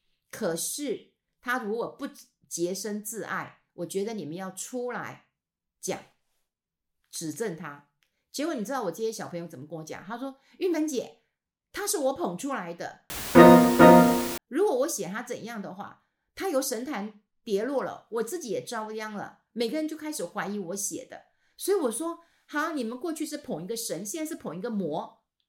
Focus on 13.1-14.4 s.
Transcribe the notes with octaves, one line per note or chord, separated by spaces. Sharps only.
F3 B3 F4 A#4 D#5
F3 B3 F4 A#4 D#5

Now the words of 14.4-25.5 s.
如果我写他怎样的话，他由神坛跌落了，我自己也遭殃了。每个人就开始怀疑我写的，所以我说：好，你们过去是捧一个神，现在是捧一个魔，